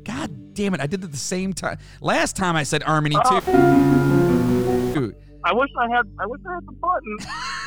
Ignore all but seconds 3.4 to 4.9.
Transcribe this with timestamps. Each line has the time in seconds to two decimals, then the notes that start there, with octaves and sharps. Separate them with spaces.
3.47 F#4
3.53 C#3 F4
3.72 C#3
3.91 C#3
4.10 F3
4.28 B2
4.48 F#3
4.67 B2 F#4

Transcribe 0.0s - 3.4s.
God damn it! I did it the same time. Last time I said Army Oh.